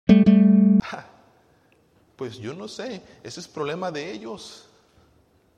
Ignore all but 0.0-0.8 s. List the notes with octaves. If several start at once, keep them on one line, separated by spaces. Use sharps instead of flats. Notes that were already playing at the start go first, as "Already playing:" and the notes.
G3 A3
G3 A3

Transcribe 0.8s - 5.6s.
pues yo no sé, ese es problema de ellos.